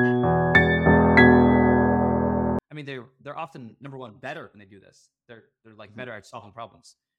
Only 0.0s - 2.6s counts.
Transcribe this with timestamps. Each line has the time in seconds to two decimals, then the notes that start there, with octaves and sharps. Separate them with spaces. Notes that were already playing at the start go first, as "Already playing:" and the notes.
Already playing: B2 G#6
0.23 E2
0.54 E1 A6 C#7
0.86 E1
1.17 B2 G#6 B6